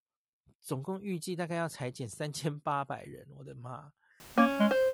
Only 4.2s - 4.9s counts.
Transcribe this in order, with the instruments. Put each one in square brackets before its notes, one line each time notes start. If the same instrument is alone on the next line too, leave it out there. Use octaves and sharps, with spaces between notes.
[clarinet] A#3 [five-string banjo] C#4
[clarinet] G#3
[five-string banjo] C5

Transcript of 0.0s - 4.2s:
总共预计大概要裁减三千八百人，我的妈！